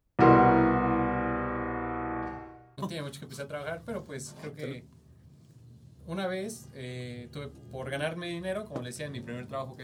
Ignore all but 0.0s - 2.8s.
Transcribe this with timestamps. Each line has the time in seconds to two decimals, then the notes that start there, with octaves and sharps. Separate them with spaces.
0.19 C2 B2 E4 F#4 A#4 C6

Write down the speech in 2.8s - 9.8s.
No tiene mucho que empezar a trabajar, pero pues creo que una vez eh, tuve por ganarme dinero, como le decía en mi primer trabajo que